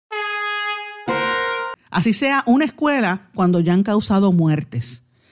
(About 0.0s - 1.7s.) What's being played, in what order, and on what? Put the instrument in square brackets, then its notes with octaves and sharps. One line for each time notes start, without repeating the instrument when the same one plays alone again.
[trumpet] G#4
[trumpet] A#4 [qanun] C5 F#5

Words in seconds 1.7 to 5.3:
así sea una escuela, cuando ya han causado muertes?